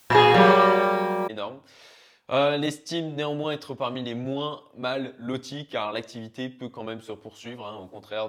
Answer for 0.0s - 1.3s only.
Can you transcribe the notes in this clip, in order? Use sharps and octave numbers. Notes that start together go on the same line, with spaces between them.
A#2 G#4
F#3 G3 A#3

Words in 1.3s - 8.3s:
énorme. Euh, elle néanmoins être parmi les moins mal lotis car l'activité peut quand même se poursuivre, hein, au contraire